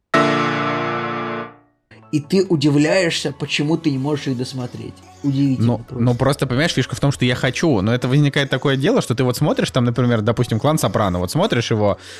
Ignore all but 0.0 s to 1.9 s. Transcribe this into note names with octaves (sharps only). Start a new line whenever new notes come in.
A#1 A#2 D3 E5 E6 A#6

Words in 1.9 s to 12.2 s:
и ты удивляешься, почему ты не можешь их досмотреть. Удивительно. Ну, просто. ну просто, понимаешь, фишка в том, что я хочу, но это возникает такое дело, что ты вот смотришь там, например, допустим, клан Сопрано, вот смотришь его